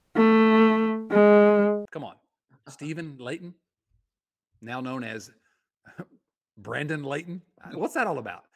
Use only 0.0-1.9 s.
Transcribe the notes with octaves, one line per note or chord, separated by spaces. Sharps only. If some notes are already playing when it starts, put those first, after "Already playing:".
A3
G#3